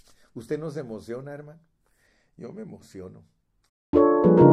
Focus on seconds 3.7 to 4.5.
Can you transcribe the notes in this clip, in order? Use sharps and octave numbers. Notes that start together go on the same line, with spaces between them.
D4 F4 A4 C#5
F3 G3 A#3 G#4 B4
C#3 D4 D#4 F4 G#4 A#4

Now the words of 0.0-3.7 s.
¿Usted no se emociona, hermano? Yo me emociono.